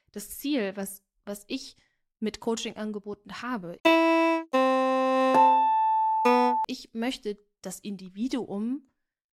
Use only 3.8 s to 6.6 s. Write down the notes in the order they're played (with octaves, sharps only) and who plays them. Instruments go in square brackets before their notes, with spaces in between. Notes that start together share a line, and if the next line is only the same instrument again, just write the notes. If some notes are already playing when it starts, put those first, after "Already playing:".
[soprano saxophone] E4
C4
[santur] A5
[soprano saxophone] B3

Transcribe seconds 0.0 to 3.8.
das Ziel, was, was ich mit Coaching angeboten habe.